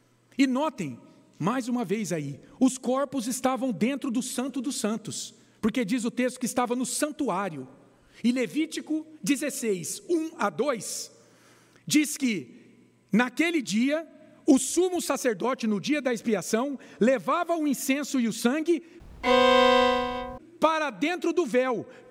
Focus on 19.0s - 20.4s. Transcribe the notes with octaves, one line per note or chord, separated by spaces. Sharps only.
B3 C5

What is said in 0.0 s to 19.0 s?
E notem, mais uma vez aí, os corpos estavam dentro do Santo dos Santos, porque diz o texto que estava no santuário. E Levítico 16, 1 a 2, diz que naquele dia o sumo sacerdote, no dia da expiação, levava o incenso e o sangue